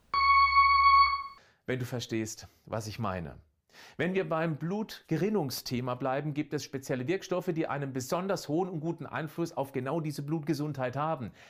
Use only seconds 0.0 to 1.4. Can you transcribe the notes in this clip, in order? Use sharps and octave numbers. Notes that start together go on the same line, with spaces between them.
C#6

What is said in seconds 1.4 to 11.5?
wenn du verstehst, was ich meine. Wenn wir beim Blutgerinnungsthema bleiben, gibt es spezielle Wirkstoffe, die einen besonders hohen und guten Einfluss auf genau diese Blutgesundheit haben.